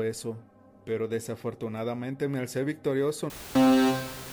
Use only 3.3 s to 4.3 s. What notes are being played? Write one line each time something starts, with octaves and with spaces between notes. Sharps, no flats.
C3 C4